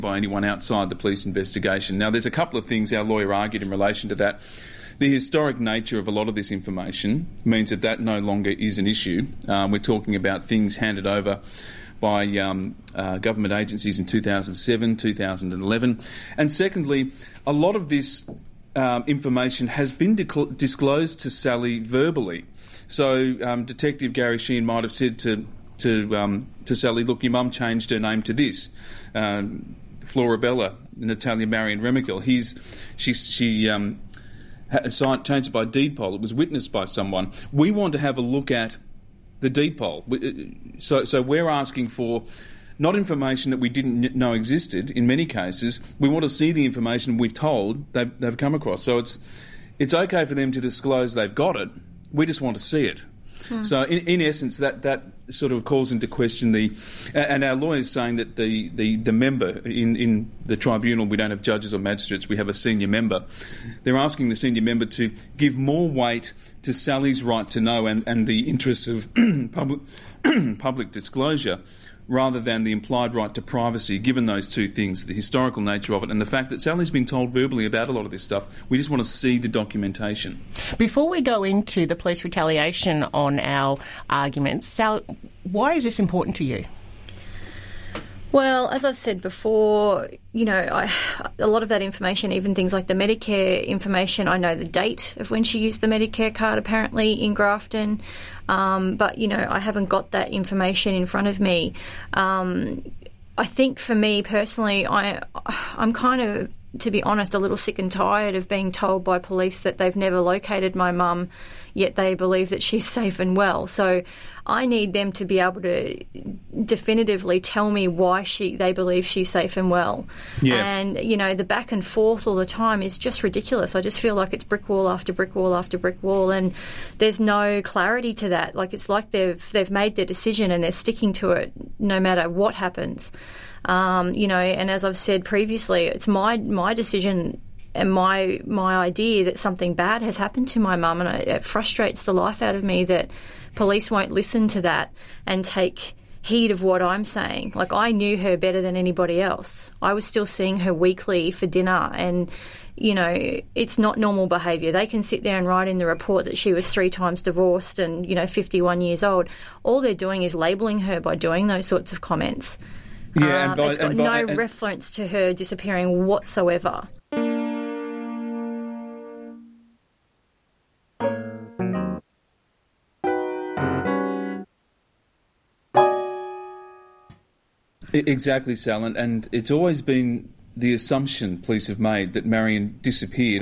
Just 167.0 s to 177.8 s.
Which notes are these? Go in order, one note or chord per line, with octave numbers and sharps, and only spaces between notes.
A#3 D4
A2 A#3 C#5
A#2 F#3
D#2 C4 D#5
D#4 F#4 B4 G5
F#1 C3 F#5
G3 C#4 B4
F#4 D5 D#5 G#5 D#6